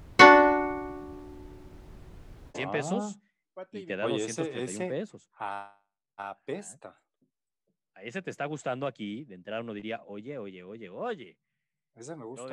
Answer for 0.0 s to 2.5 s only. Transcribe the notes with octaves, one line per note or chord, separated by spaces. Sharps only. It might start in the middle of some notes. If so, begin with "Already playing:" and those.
D4 F#4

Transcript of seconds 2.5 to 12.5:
100 pesos Y te da Oye, ese- 231 ese- pesos. A, apesta. A ese te está gustando aquí. De entrada uno diría, oye, oye, oye, oye. Ese me Yo gusta.